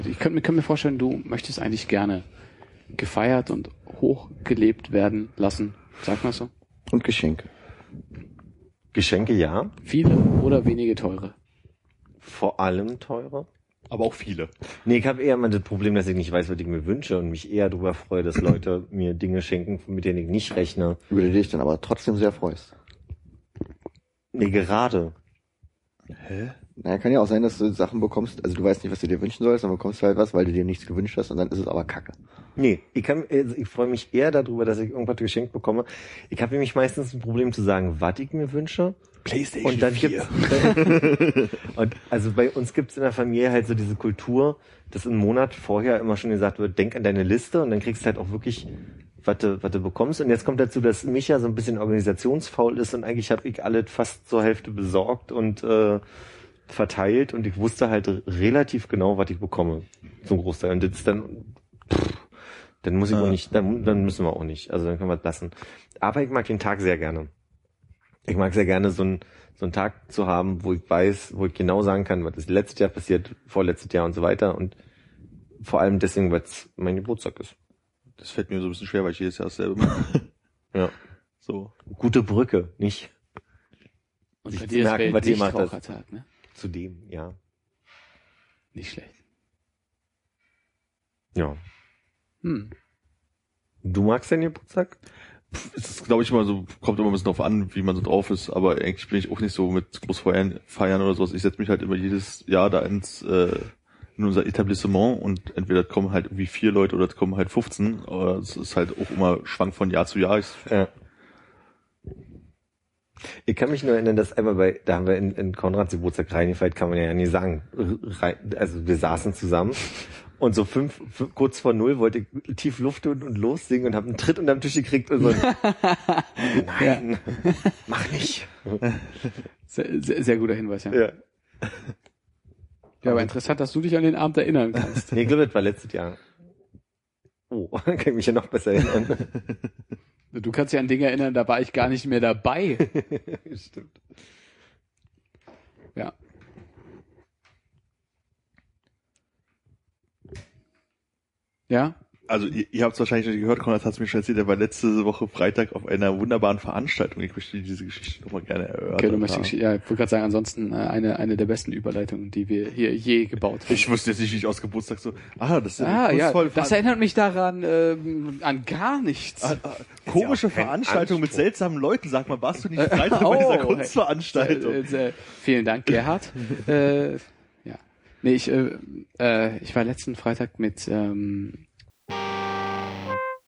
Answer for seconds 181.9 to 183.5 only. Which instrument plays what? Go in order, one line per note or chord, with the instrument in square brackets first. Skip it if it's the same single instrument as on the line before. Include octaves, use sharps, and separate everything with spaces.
[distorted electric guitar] G2 A#4 [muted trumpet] G4
[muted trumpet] C5